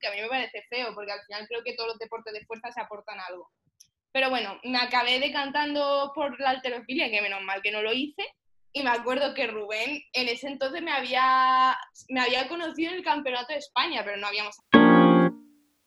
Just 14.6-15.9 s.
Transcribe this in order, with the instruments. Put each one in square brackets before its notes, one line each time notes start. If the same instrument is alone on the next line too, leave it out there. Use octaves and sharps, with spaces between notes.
[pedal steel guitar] F3 C#4 G4 C#5 [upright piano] A#3 D4